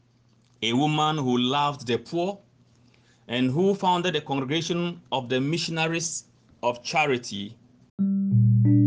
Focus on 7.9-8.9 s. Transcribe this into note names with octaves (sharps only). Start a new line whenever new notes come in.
G3
A#2
D4